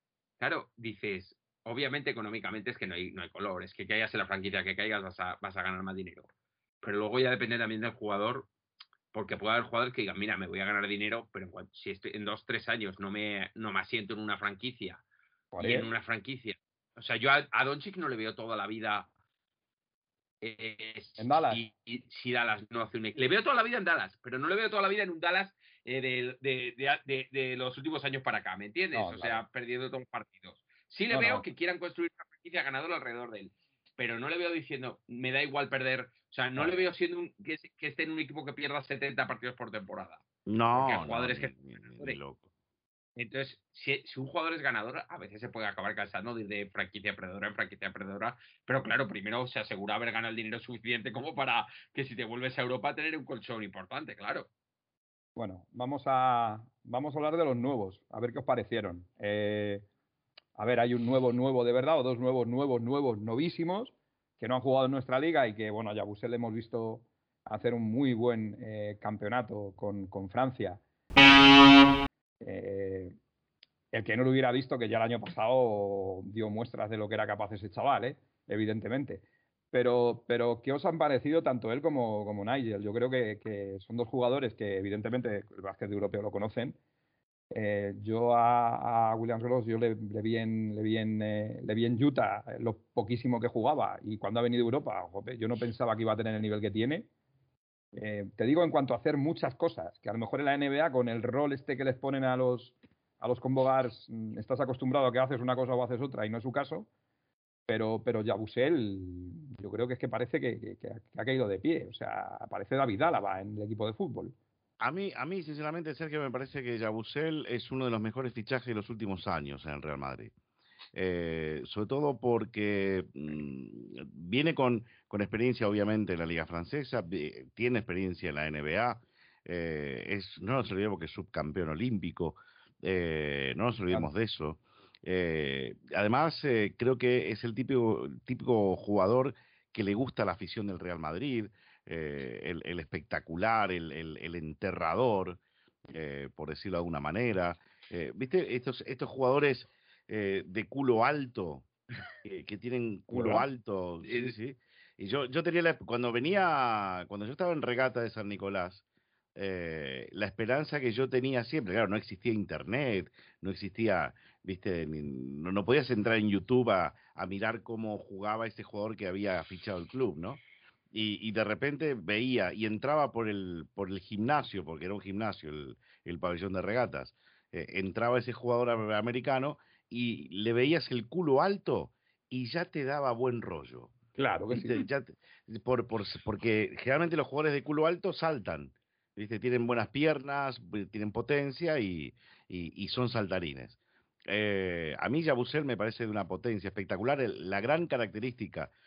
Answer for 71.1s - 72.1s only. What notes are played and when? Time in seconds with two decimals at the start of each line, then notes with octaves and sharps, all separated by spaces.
71.17 C#3